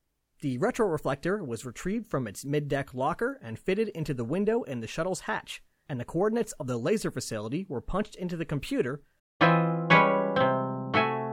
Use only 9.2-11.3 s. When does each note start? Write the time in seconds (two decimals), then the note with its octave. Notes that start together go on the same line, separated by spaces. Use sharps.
9.41 E3 C4 F4 D#5 E5 G#5
9.90 G3 G#3 C#4 B4 C#5
10.36 C3 C4
10.94 A3 F#4 E5 G#5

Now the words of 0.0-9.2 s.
The retroreflector was retrieved from its mid-deck locker and fitted into the window in the shuttle's hatch, and the coordinates of the laser facility were punched into the computer